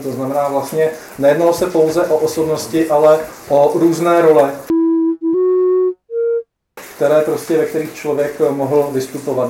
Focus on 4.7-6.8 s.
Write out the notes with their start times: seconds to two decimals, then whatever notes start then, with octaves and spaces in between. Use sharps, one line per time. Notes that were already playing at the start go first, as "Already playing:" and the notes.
Already playing: E4
5.22 E4
5.34 F#4
6.11 A#4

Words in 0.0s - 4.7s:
To znamená vlastně nejednalo se pouze o osobnosti, ale o různé role,